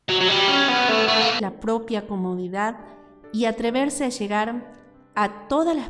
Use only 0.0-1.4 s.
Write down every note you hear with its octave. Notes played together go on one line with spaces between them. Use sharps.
F#3
F#3
G3
C#4
B3
A3
A3
A#3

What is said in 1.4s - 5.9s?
la propia comodidad y atreverse a llegar a todas las